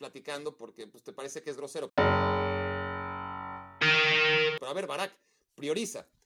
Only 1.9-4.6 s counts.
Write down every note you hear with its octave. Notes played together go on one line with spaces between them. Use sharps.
F#1
A#4 G5